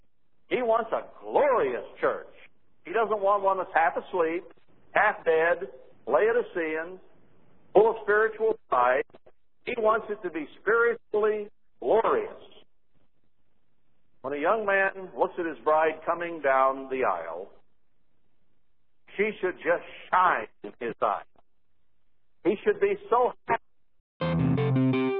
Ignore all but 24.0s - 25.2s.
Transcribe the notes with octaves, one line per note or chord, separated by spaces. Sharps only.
E2 C5
C3
C3 A4
C4
C4 G4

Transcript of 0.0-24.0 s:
He wants a glorious church. He doesn't want one that's half asleep, half dead, Laodicean, full of spiritual pride. He wants it to be spiritually glorious. When a young man looks at his bride coming down the aisle, she should just shine in his eyes. He should be so happy